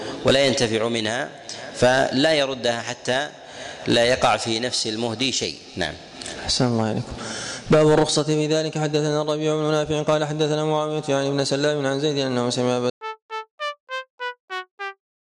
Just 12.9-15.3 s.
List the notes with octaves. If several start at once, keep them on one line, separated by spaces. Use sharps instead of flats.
A4
A4
D5
C5
B4
F#4
G4